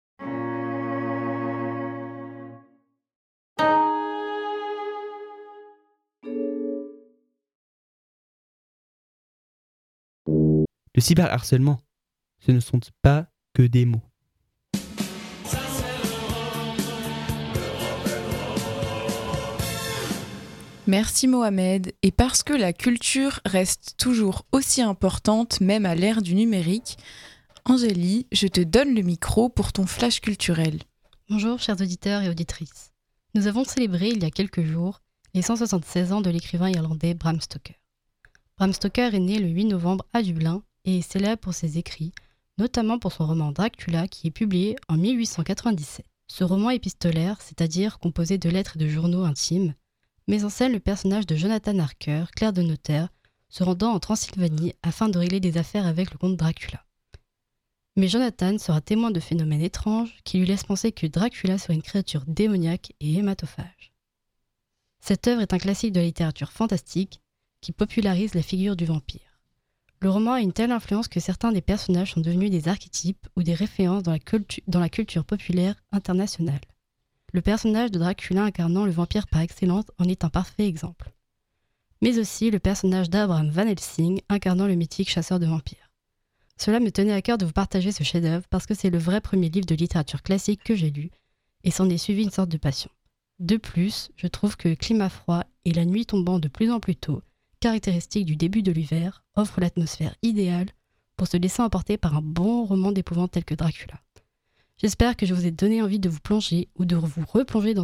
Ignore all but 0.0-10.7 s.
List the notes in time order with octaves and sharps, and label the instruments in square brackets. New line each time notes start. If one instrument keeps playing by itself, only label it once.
[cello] A#2 C#4
[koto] D#4 [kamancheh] G#4
[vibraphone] B3 D4 G#4 A4 C#5
[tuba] D#2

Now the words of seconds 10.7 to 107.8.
Le cyberharcèlement, ce ne sont pas que des mots. Merci Mohamed. Et parce que la culture reste toujours aussi importante, même à l'ère du numérique, Angélie, je te donne le micro pour ton flash culturel. Bonjour chers auditeurs et auditrices. Nous avons célébré il y a quelques jours les 176 ans de l'écrivain irlandais Bram Stoker. Bram Stoker est né le 8 novembre à Dublin et est célèbre pour ses écrits, notamment pour son roman Dracula qui est publié en 1897. Ce roman épistolaire, c'est-à-dire composé de lettres et de journaux intimes, met en scène le personnage de Jonathan Harker, clerc de notaire, se rendant en Transylvanie afin de régler des affaires avec le comte Dracula. Mais Jonathan sera témoin de phénomènes étranges qui lui laissent penser que Dracula serait une créature démoniaque et hématophage. Cette œuvre est un classique de la littérature fantastique qui popularise la figure du vampire. Le roman a une telle influence que certains des personnages sont devenus des archétypes ou des références dans la, culture populaire internationale. Le personnage de Dracula incarnant le vampire par excellence en est un parfait exemple. Mais aussi le personnage d'Abraham Van Helsing incarnant le mythique chasseur de vampires. Cela me tenait à cœur de vous partager ce chef-d'œuvre parce que c'est le vrai premier livre de littérature classique que j'ai lu et s'en est suivi une sorte de passion. De plus, je trouve que le climat froid et la nuit tombant de plus en plus tôt, caractéristiques du début de l'hiver, offrent l'atmosphère idéale pour se laisser emporter par un bon roman d'épouvante tel que Dracula. J'espère que je vous ai donné envie de vous plonger ou de vous replonger dans